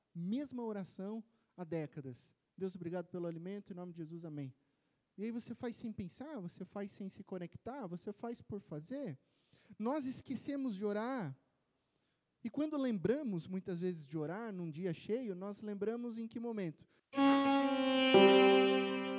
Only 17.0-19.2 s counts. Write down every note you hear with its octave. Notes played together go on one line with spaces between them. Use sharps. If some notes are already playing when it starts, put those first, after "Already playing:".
C#4
C4
G3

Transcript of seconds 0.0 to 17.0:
mesma oração há décadas. Deus, obrigado pelo alimento, em nome de Jesus, amém. E aí você faz sem pensar, você faz sem se conectar, você faz por fazer. Nós esquecemos de orar. E quando lembramos, muitas vezes, de orar num dia cheio, nós lembramos em que momento?